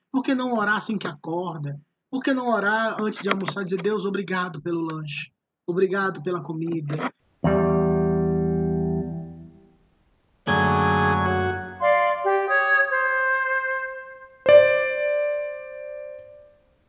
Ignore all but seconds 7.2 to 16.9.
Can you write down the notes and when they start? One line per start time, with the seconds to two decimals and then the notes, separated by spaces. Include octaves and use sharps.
7.44 E2 G3
10.47 F#2 D3 F#3 A3 A#3 G#4 G#6
11.25 F#4
11.82 D5 F5 C6
12.25 G4
12.49 C#5 D#6
12.91 C5
14.46 C5 D5